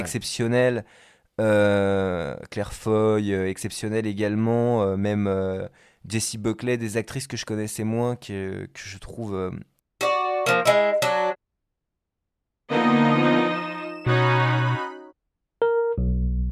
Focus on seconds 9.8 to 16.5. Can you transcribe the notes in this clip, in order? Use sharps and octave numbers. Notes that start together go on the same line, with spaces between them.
F#4 D5
F3 A#3
G#3 E4
F#3 D4
D3 F3 A#3 B3 D#4 D#5
E7
B2 C#4 D#4 F#4 B5 F#6
A#4
B1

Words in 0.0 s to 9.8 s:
exceptionnel. Euh, Claire Foy, euh, exceptionnelle également. euh, même Jessie Buckley, des actrices que je connaissais moins, que, que je trouve